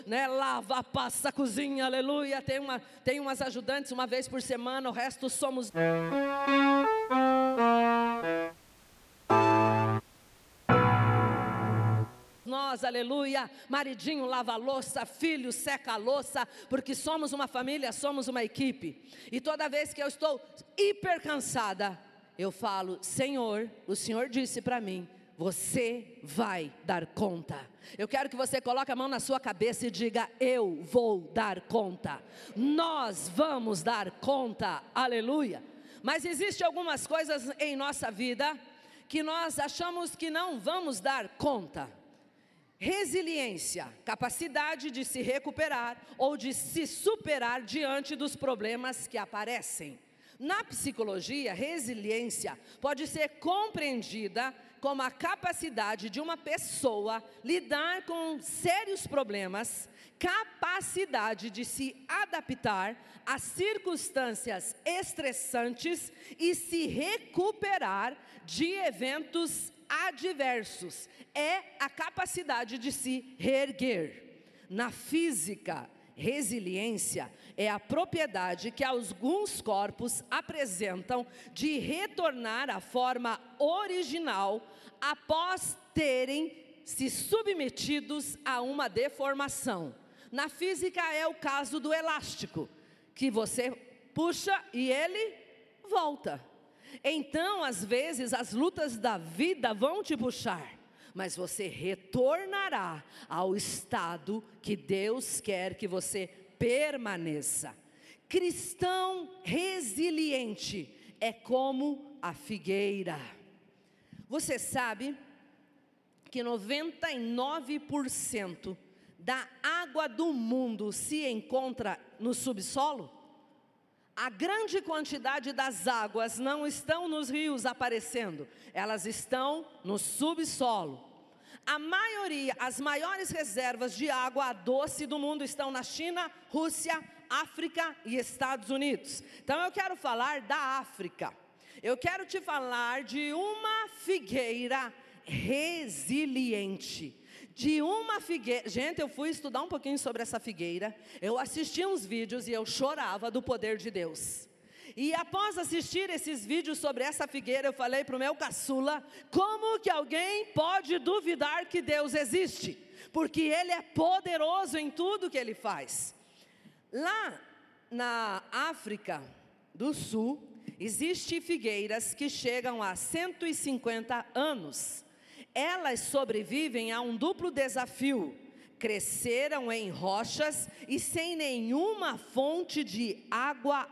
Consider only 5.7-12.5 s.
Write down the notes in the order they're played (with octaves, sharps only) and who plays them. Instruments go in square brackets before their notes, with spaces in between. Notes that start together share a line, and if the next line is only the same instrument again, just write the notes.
[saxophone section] E3
C#4
C#4
A4
C4
A#3
E3
[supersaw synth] A2 [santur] E4 G4 [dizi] A5
[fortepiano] B1 B4 E6 [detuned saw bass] A2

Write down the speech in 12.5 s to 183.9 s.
nós, aleluia. Maridinho lava louça, filho seca a louça, porque somos uma família, somos uma equipe. E toda vez que eu estou hiper cansada, eu falo: Senhor, o Senhor disse para mim você vai dar conta. Eu quero que você coloque a mão na sua cabeça e diga: Eu vou dar conta. Nós vamos dar conta. Aleluia. Mas existe algumas coisas em nossa vida que nós achamos que não vamos dar conta. Resiliência, capacidade de se recuperar ou de se superar diante dos problemas que aparecem. Na psicologia, resiliência pode ser compreendida como a capacidade de uma pessoa lidar com sérios problemas, capacidade de se adaptar a circunstâncias estressantes e se recuperar de eventos adversos. É a capacidade de se reerguer. Na física, Resiliência é a propriedade que alguns corpos apresentam de retornar à forma original após terem se submetidos a uma deformação. Na física é o caso do elástico, que você puxa e ele volta. Então, às vezes, as lutas da vida vão te puxar mas você retornará ao estado que Deus quer que você permaneça. Cristão resiliente é como a figueira. Você sabe que 99% da água do mundo se encontra no subsolo? A grande quantidade das águas não estão nos rios aparecendo, elas estão no subsolo. A maioria, as maiores reservas de água doce do mundo estão na China, Rússia, África e Estados Unidos. Então eu quero falar da África. Eu quero te falar de uma figueira resiliente de uma figueira. Gente, eu fui estudar um pouquinho sobre essa figueira. Eu assisti uns vídeos e eu chorava do poder de Deus. E após assistir esses vídeos sobre essa figueira, eu falei para o meu caçula: como que alguém pode duvidar que Deus existe? Porque Ele é poderoso em tudo que Ele faz. Lá na África do Sul, Existem figueiras que chegam a 150 anos. Elas sobrevivem a um duplo desafio: cresceram em rochas e sem nenhuma fonte de água